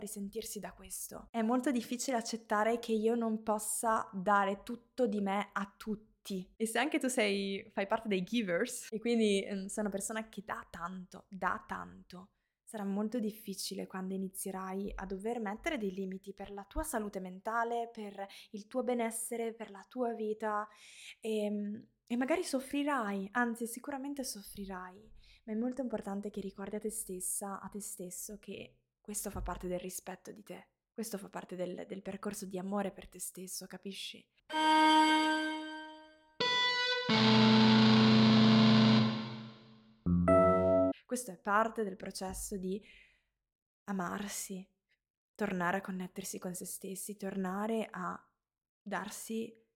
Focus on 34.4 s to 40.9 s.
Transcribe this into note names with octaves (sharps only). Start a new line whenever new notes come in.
D#4 G6
B4
B2 A3
F2
F#2 E5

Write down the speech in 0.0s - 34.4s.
risentirsi da questo. È molto difficile accettare che io non possa dare tutto di me a tutti. E se anche tu sei, fai parte dei givers e quindi eh, sei una persona che dà tanto, dà tanto, sarà molto difficile quando inizierai a dover mettere dei limiti per la tua salute mentale, per il tuo benessere, per la tua vita e, ehm, e magari soffrirai, anzi sicuramente soffrirai, ma è molto importante che ricordi a te stessa, a te stesso, che questo fa parte del rispetto di te. Questo fa parte del, del percorso di amore per te stesso, capisci?